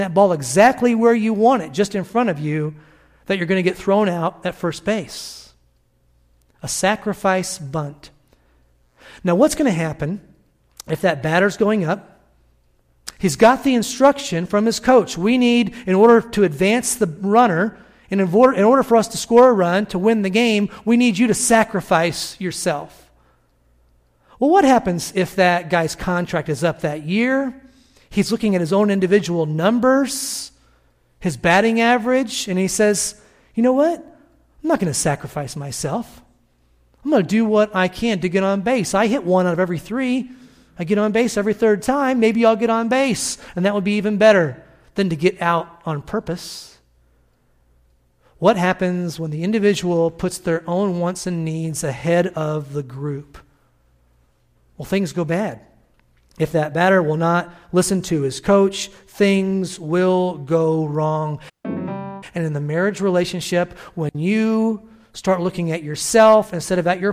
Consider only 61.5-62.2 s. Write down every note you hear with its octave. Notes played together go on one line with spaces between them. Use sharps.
F#2 E3 G3 A3 C4
F#3
F#1 G3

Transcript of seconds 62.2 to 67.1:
And in the marriage relationship, when you start looking at yourself instead of at your